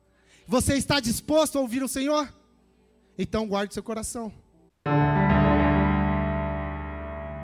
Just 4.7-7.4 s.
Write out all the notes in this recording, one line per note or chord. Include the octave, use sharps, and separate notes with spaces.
D3
D2
G3
D2
D3
D2
G3